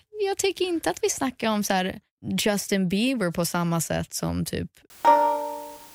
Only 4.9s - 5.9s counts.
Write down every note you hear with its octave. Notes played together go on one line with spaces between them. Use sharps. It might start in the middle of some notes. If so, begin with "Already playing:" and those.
D4 A#4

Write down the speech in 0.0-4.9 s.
jag tycker inte att vi snackar om så Justin Bieber på samma sätt som typ